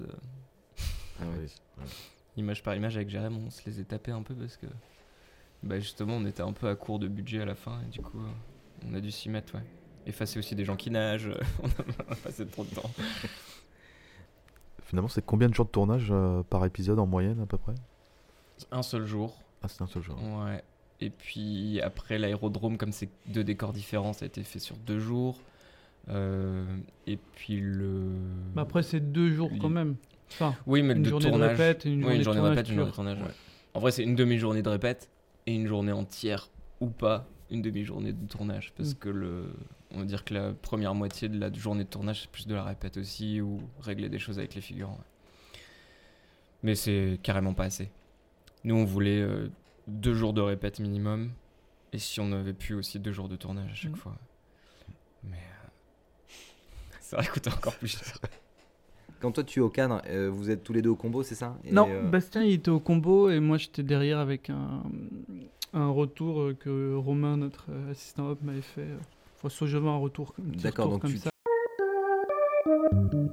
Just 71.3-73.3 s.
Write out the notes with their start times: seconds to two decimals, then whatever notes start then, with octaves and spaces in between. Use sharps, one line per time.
71.46 A#4
71.79 G4
72.29 D5
72.66 D#4
72.92 G2
73.12 D3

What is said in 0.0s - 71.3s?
euh, Ah ouais. Ouais. image par image avec Jérém, on se les est tapés un peu parce que bah, justement, on était un peu à court de budget à la fin. Et du coup, euh, on a dû s'y mettre, ouais. Effacer aussi des gens qui nagent. on a passé trop de temps. Finalement, c'est combien de jours de tournage euh, par épisode en moyenne à peu près? Un seul jour. Ah, c'est un seul jour. Ouais. Et puis après l'aérodrome, comme c'est deux décors différents, ça a été fait sur deux jours. Euh, et puis le. Bah après, c'est deux jours quand même. Enfin, Oui, mais une le journée de tournage. répète et une oui, journée de tournage une journée de tournage. ouais. En vrai, c'est une demi-journée de répète. Et une journée entière ou pas une demi-journée de tournage parce Mm. que le on va dire que la première moitié de la journée de tournage c'est plus de la répète aussi ou régler des choses avec les figurants. ouais. Mais c'est carrément pas assez. Nous on voulait euh, deux jours de répète minimum et si on avait pu aussi deux jours de tournage à chaque Mm. fois. Mais euh, ça aurait coûté encore plus cher. Quand toi tu es au cadre, euh, vous êtes tous les deux au combo, c'est ça Et, Non, euh, Bastien il était au combo et moi j'étais derrière avec un, un retour que Romain, notre euh, assistant hop, m'avait fait. Enfin, soit un retour, un petit D'accord, retour donc comme tu, ça.